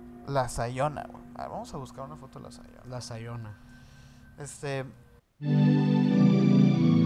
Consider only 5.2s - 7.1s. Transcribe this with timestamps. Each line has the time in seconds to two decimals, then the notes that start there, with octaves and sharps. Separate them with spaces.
5.39 D3 G3 B3 A5
6.05 C#3 E3 G3 B3 D6
6.70 A2 E3 B3 C#6